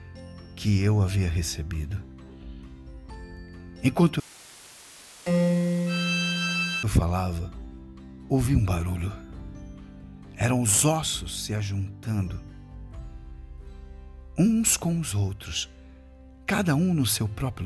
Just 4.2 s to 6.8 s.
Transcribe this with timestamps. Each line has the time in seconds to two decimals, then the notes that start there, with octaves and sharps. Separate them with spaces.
5.27 F3
5.89 E6 G6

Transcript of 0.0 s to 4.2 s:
que eu havia recebido. Enquanto